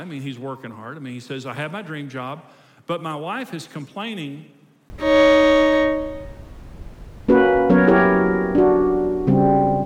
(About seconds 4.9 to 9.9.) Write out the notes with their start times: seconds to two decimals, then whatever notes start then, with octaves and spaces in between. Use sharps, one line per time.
5.02 D#4 C#5
7.28 A#3 C#4 F#4 B4
7.70 F#3 B3 C#4 A#4 C#5
7.87 E4 G4 A#4 C#5
8.55 D4 F#4
9.27 C#3 G3 C4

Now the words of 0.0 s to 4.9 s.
I mean, he's working hard. I mean, he says, I have my dream job, but my wife is complaining